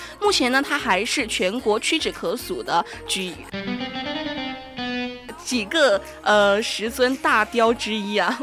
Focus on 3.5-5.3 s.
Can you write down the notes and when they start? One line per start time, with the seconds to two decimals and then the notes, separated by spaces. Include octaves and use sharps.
3.54 G3
3.67 B3
3.80 C4
3.95 C4
4.06 D4
4.15 D#4
4.26 D4
4.38 C4
4.78 B3